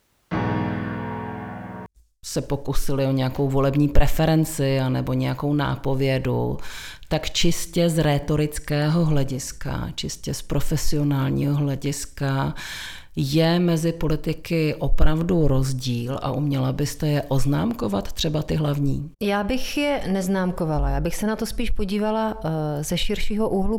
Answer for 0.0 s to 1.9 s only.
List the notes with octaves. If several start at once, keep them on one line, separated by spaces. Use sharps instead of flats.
B1 E2 G#2 B2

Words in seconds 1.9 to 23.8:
se pokusili o nějakou volební preferenci nebo nějakou nápovědu, tak čistě z rétorického hlediska, čistě z profesionálního hlediska je mezi politiky opravdu rozdíl a uměla byste je oznámkovat třeba ty hlavní? Já bych je neznámkovala, já bych se na to spíš podívala eh, ze širšího úhlu